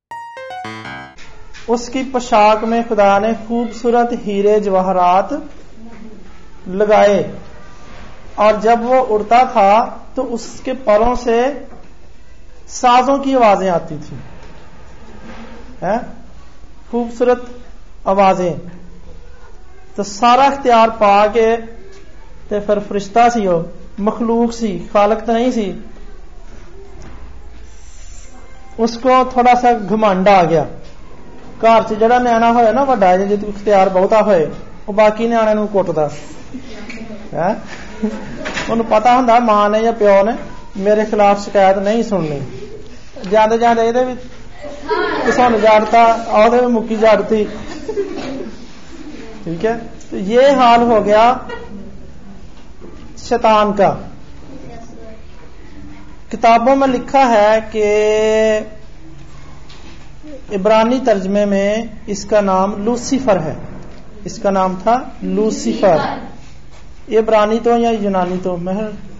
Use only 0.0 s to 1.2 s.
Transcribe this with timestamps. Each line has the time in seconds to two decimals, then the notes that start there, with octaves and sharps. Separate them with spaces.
0.11 A#5
0.37 C5
0.50 F#5
0.64 A2
0.85 C2